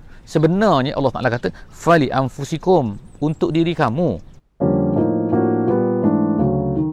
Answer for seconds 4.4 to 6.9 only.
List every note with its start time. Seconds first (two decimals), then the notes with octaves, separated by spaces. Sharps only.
4.60 F2 D3 G3 A#3 C#4
4.96 A2 F3 A#3 D#4
5.32 A2 F3 A#3 D4 F#4
5.67 A#2 G3 B3
6.03 G#2 E3 A3 D4
6.38 D2 C#3 F#3
6.76 D#3